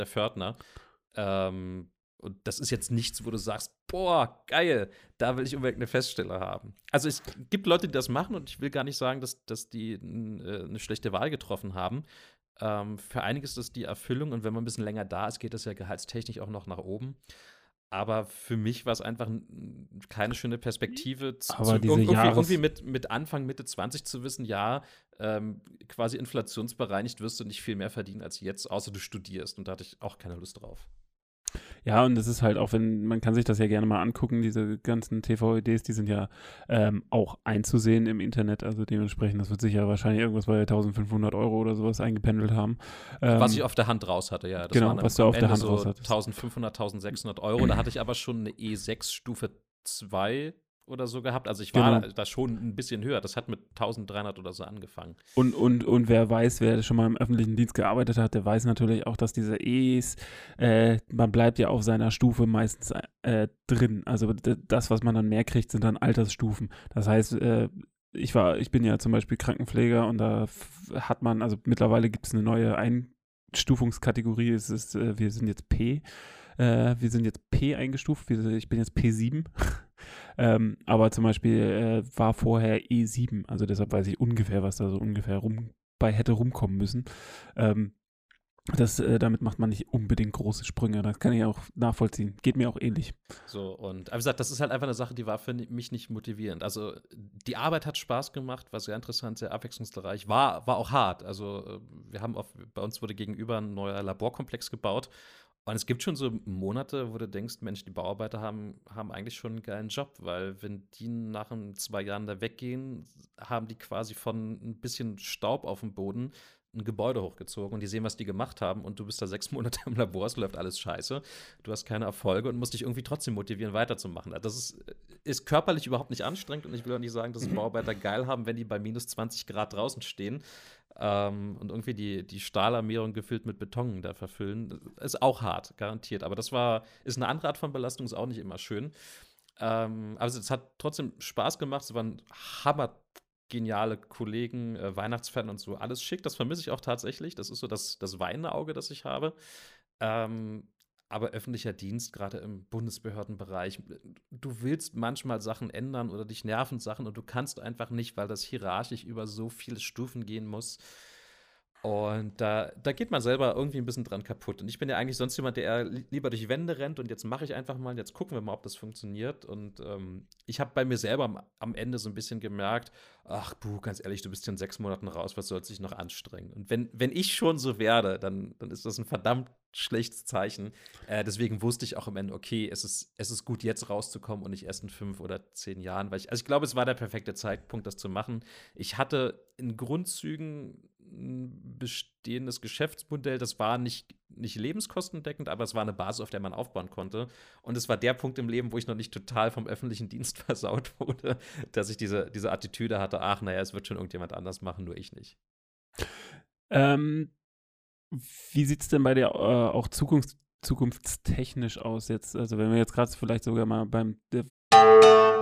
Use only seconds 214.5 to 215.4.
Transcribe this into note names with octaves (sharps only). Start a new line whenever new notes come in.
A2 G5
A3 F#5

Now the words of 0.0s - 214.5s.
der Pförtner. Ähm, und das ist jetzt nichts, wo du sagst, boah, geil, da will ich unbedingt eine Feststelle haben. Also es gibt Leute, die das machen und ich will gar nicht sagen, dass, dass die äh, eine schlechte Wahl getroffen haben. Ähm, für einige ist das die Erfüllung und wenn man ein bisschen länger da ist, geht das ja gehaltstechnisch auch noch nach oben. Aber für mich war es einfach keine schöne Perspektive, zu, Aber diese irgendwie, Jahres irgendwie mit, mit Anfang, Mitte 20 zu wissen, ja, ähm, quasi inflationsbereinigt wirst du nicht viel mehr verdienen als jetzt, außer du studierst. Und da hatte ich auch keine Lust drauf. Ja, und es ist halt auch, wenn, man kann sich das ja gerne mal angucken, diese ganzen TV-Ideen, die sind ja ähm, auch einzusehen im Internet, also dementsprechend, das wird sich ja wahrscheinlich irgendwas bei 1500 Euro oder sowas eingependelt haben. Ähm, was ich auf der Hand raus hatte, ja. Das genau, was du auf Ende der Hand so raus hattest. 1500, 1600 Euro, da hatte ich aber schon eine E6 Stufe 2 oder so gehabt. Also ich war genau. da, schon ein bisschen höher. Das hat mit 1300 oder so angefangen. Und, und, und wer weiß, wer schon mal im öffentlichen Dienst gearbeitet hat, der weiß natürlich auch, dass diese E's, äh, man bleibt ja auf seiner Stufe meistens äh, drin. Also das, was man dann mehr kriegt, sind dann Altersstufen. Das heißt, äh, ich war, ich bin ja zum Beispiel Krankenpfleger und da hat man, also mittlerweile gibt es eine neue Einstufungskategorie, es ist, äh, wir sind jetzt P. Äh, wir sind jetzt P eingestuft, ich bin jetzt P7. Ähm, aber zum Beispiel äh, war vorher E7, also deshalb weiß ich ungefähr, was da so ungefähr rum bei hätte rumkommen müssen. Ähm, das, äh, damit macht man nicht unbedingt große Sprünge. Das kann ich auch nachvollziehen. Geht mir auch ähnlich. So, und wie gesagt, das ist halt einfach eine Sache, die war für mich nicht motivierend. Also, die Arbeit hat Spaß gemacht, war sehr interessant, sehr abwechslungsreich, war, war auch hart. Also, äh, wir haben auf, bei uns wurde gegenüber ein neuer Laborkomplex gebaut und es gibt schon so Monate, wo du denkst, Mensch, die Bauarbeiter haben, haben eigentlich schon einen geilen Job, weil wenn die nach ein, zwei Jahren da weggehen, haben die quasi von ein bisschen Staub auf dem Boden ein Gebäude hochgezogen und die sehen, was die gemacht haben und du bist da sechs Monate im Labor, es läuft alles scheiße, du hast keine Erfolge und musst dich irgendwie trotzdem motivieren, weiterzumachen. Das ist, ist körperlich überhaupt nicht anstrengend und ich will auch nicht sagen, dass Bauarbeiter geil haben, wenn die bei minus 20 Grad draußen stehen ähm, und irgendwie die, die Stahlarmierung gefüllt mit Beton da verfüllen. Ist auch hart, garantiert. Aber das war, ist eine andere Art von Belastung, ist auch nicht immer schön. Ähm, also es hat trotzdem Spaß gemacht, es waren hammer geniale Kollegen, äh, Weihnachtsfan und so, alles schick. Das vermisse ich auch tatsächlich. Das ist so das, das weinende das ich habe. Ähm, aber öffentlicher Dienst, gerade im Bundesbehördenbereich, du willst manchmal Sachen ändern oder dich nerven Sachen und du kannst einfach nicht, weil das hierarchisch über so viele Stufen gehen muss. Und da, da geht man selber irgendwie ein bisschen dran kaputt. Und ich bin ja eigentlich sonst jemand, der eher lieber durch Wände rennt und jetzt mache ich einfach mal, jetzt gucken wir mal, ob das funktioniert. Und ähm, ich habe bei mir selber am, am, Ende so ein bisschen gemerkt, ach du, ganz ehrlich, du bist in sechs Monaten raus, was soll sich noch anstrengen? Und wenn, wenn ich schon so werde, dann, dann ist das ein verdammt schlechtes Zeichen. Äh, deswegen wusste ich auch am Ende, okay, es ist, es ist gut, jetzt rauszukommen und nicht erst in fünf oder zehn Jahren. Weil ich, also ich glaube, es war der perfekte Zeitpunkt, das zu machen. Ich hatte in Grundzügen ein bestehendes Geschäftsmodell, das war nicht, nicht lebenskostendeckend, aber es war eine Basis, auf der man aufbauen konnte. Und es war der Punkt im Leben, wo ich noch nicht total vom öffentlichen Dienst versaut wurde, dass ich diese, diese Attitüde hatte, ach, naja, es wird schon irgendjemand anders machen, nur ich nicht. Ähm, wie sieht es denn bei dir äh, auch Zukunfts zukunftstechnisch aus jetzt? Also wenn wir jetzt gerade vielleicht sogar mal beim